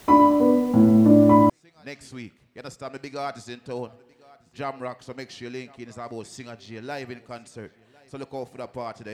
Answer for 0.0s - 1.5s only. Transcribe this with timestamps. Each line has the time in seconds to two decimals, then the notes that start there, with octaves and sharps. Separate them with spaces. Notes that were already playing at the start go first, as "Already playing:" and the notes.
0.08 D4 B5
0.40 B3
0.73 A2
1.06 D4
1.29 B5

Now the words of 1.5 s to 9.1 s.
next week. You understand? The big artist in town. Jam Rock, so make sure you link in. It's about Singer G live in concert. So look out for that party there.